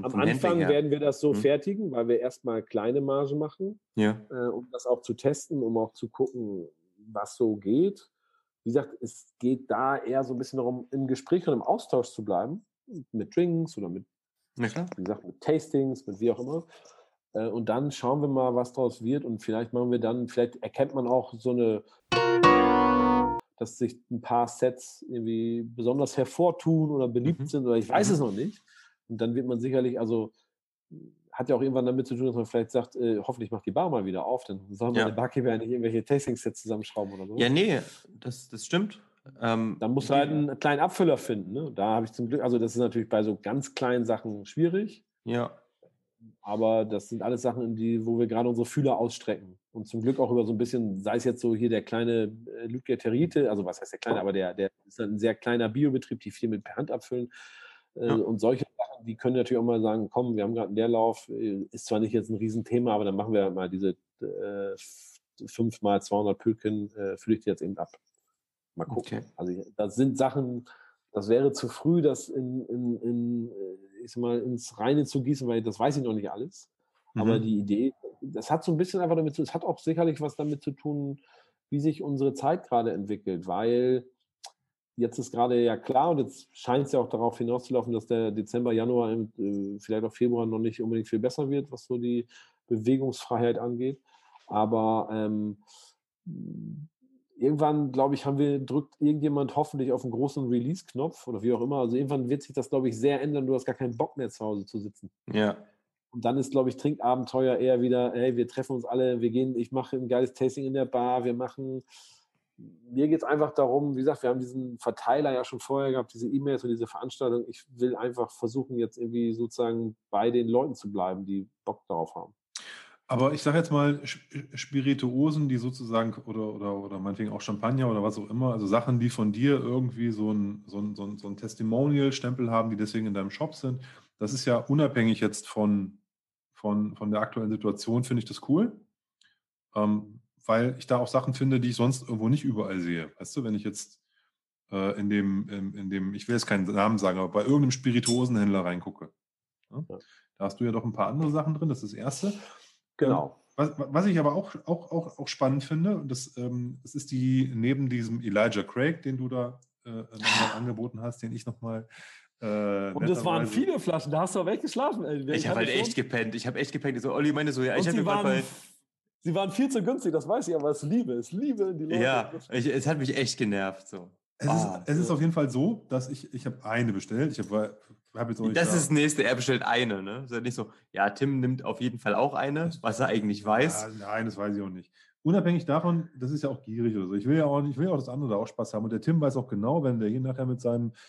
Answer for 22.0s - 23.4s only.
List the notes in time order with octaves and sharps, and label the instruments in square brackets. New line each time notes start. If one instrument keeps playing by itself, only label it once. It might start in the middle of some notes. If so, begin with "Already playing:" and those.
[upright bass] C3 [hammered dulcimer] F4 [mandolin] F#4 A#4
[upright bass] C2 D4 [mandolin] A#3 C#5 F#5 [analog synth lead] B3
[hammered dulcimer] A#4